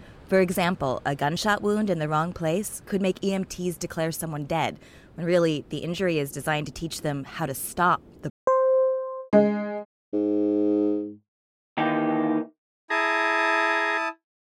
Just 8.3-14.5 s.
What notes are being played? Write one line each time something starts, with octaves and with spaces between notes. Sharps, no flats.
C5
G#3
G#2
D#2 D#3 E3 D#4 G4
E4 G#4 A5 A#5 D#6